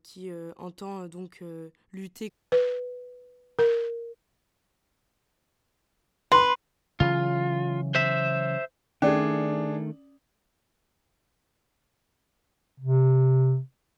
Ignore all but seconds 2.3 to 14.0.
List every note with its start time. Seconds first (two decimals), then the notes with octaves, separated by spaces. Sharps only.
2.52 B4
3.59 A#4
6.32 B4 C6
7.00 C#3 E3 F#3 F4
7.95 C5 E5
9.02 D#3 A3 C#4 D4 G#4 D5
12.80 C3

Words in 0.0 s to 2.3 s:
qui entend donc lutter